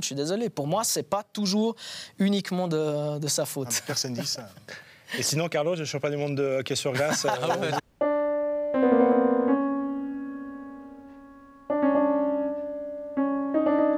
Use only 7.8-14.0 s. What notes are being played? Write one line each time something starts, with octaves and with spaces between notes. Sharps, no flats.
D4
C4
B3
A#3
B3
C4
C#4
D4
C#4
D4
C#4
D#4
D4
D#4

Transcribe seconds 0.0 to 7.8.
Je suis désolé. Pour moi, ce n'est pas toujours uniquement de, de sa faute. Ah, personne dit ça. Et sinon, Carlos, je suis pas du monde de hockey sur glace, ah